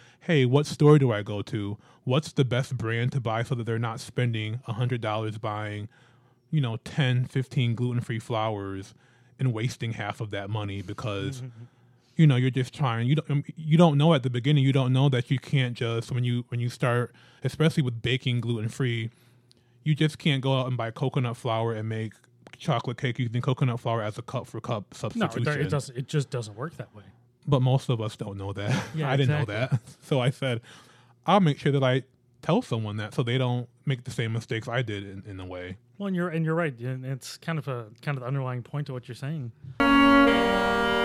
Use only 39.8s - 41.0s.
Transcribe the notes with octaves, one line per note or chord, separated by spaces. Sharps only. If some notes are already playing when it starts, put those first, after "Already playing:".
Already playing: A#3 C#4
G3 A#3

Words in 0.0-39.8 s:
Hey, what store do I go to? What's the best brand to buy so that they're not spending $100 buying, you know, 10, 15 gluten free flours and wasting half of that money because. you know you're just trying you don't um, you don't know at the beginning you don't know that you can't just when you when you start especially with baking gluten free you just can't go out and buy coconut flour and make chocolate cake using coconut flour as a cup for cup No, substitution. it, it doesn't. It just doesn't work that way. But most of us don't know that. Yeah, I didn't exactly. know that. So I said, I'll make sure that I tell someone that so they don't make the same mistakes I did in, in a way. Well, and you're and you're right. And it's kind of a kind of the underlying point to what you're saying.